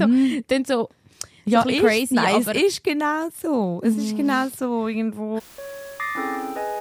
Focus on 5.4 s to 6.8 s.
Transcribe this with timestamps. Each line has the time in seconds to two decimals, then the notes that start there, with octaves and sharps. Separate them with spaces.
5.58 C#5
6.00 D6 D#6 A6 A#6 C7
6.15 C4 C#4 E4 G#4 A4 G5
6.55 G#4 B4 D#5 G#5